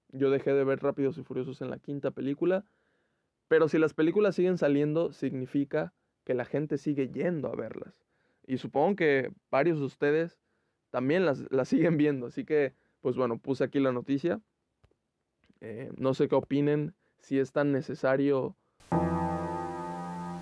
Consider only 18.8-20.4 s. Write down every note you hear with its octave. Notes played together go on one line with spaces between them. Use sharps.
F2 E3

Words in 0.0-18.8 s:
Yo dejé de ver Rápidos y Furiosos en la quinta película. Pero si las películas siguen saliendo, significa que la gente sigue yendo a verlas. Y supongo que varios de ustedes también las, siguen viendo. Así que, pues bueno, puse aquí la noticia. Eh, no sé qué opinen, si es tan necesario